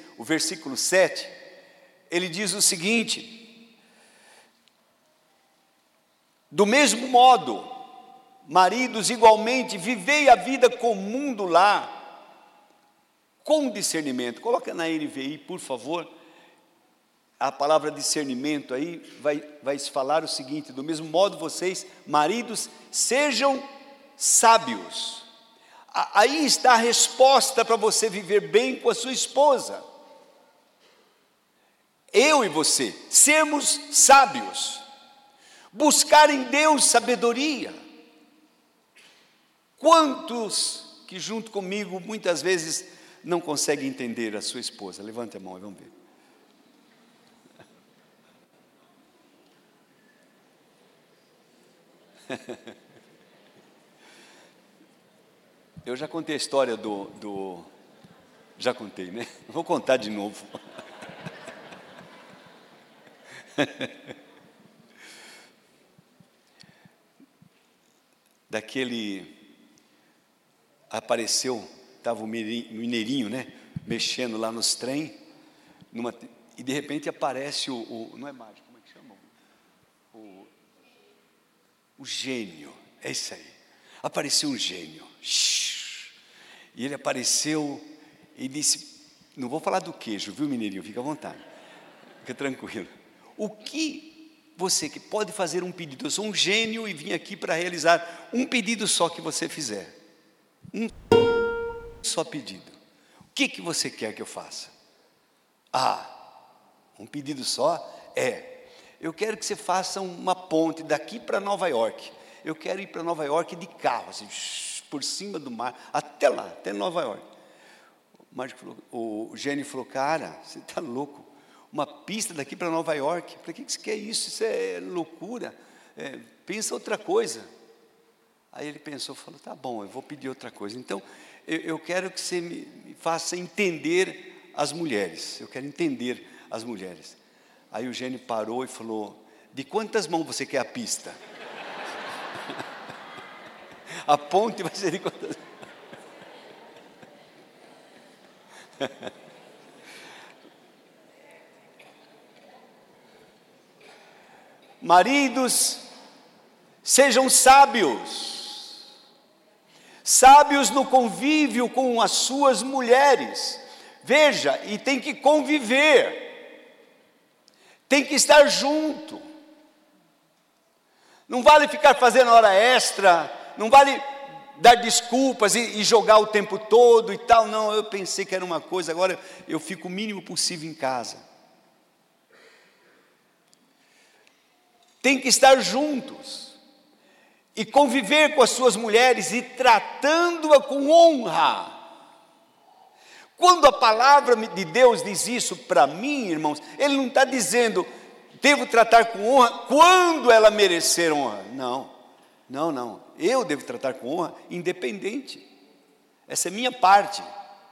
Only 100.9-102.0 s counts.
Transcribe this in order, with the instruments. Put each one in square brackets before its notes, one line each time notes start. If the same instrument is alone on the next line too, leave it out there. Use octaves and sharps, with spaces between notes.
[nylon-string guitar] A#4